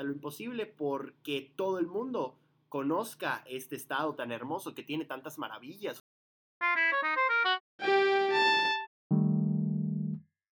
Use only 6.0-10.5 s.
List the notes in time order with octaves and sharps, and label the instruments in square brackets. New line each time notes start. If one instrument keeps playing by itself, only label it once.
[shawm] F4
E4
C#5
D#4
C5
A#4
F#4
[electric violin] G4 G5
A5
[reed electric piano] D#3 G3 A3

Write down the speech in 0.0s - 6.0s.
lo imposible porque todo el mundo conozca este estado tan hermoso que tiene tantas maravillas.